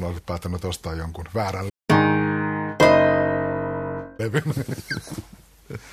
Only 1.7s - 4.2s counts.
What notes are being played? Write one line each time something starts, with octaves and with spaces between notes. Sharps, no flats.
G#2 D#3 G#5
F#1 D#4 C5 D#5 B5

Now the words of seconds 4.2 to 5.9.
levyn.